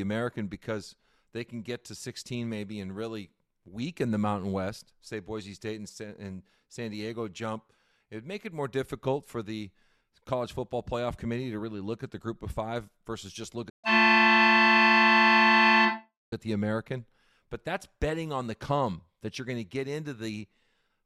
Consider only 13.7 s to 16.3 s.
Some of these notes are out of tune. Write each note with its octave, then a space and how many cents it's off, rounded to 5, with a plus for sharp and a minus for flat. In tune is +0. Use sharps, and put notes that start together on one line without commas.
A3 +20 F4 +0 A5 +0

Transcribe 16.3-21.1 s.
at the American. But that's betting on the come that you're going to get into the